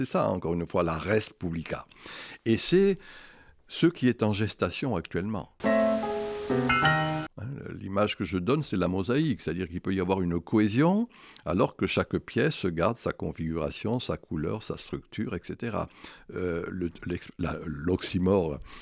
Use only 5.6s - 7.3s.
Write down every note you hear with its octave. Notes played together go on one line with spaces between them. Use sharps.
A3 C4 C#5 E5 A#6
G#4
C3 B3
E6 F#6 C7 D#7 F7
D#3 D#4 G5 F6 A#6 F#7